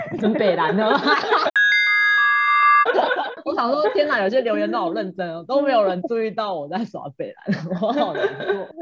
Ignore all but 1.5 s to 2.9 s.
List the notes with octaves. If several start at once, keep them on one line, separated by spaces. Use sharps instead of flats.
F#6 G#6
F#6 C7
D#6 C7
D#6
D6
D6
D6
D6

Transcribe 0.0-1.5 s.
很北蓝呢。